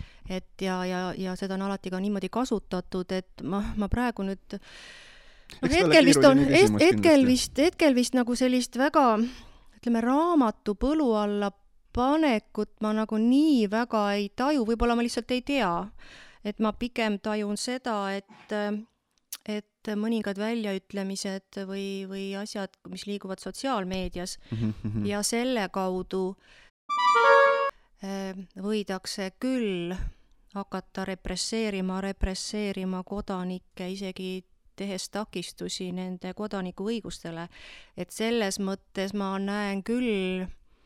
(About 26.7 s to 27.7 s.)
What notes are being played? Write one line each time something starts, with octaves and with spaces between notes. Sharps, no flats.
D6
B5
D6
A#4
C#5